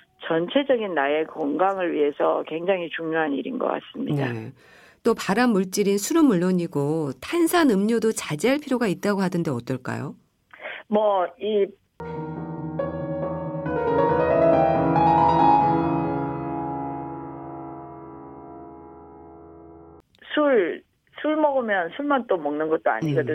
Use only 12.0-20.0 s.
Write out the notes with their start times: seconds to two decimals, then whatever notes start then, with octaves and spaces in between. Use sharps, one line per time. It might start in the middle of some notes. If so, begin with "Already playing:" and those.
Already playing: E2 A#4
12.14 D#3
12.36 E2
12.58 D#3
12.79 E2 C#5
13.00 D#3
13.22 E2 C#5
13.45 D#3
13.66 D#2 B4
13.76 A#4
13.87 C#3 E3 A#4
13.98 C#5
14.09 D#2 B4
14.20 D#5
14.30 E3 E5
14.34 C#3
14.42 E5
14.52 D#2 G5
14.74 C#3 E3
14.96 D#2 G#5
15.07 A#5
15.17 C#3 B5
15.20 E3
15.29 A#5
15.39 C#2 G#5
15.61 C#3 E3
15.82 C#2
16.04 C#3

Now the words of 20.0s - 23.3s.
술술 먹으면 술만 또 먹는 것도 아니거든.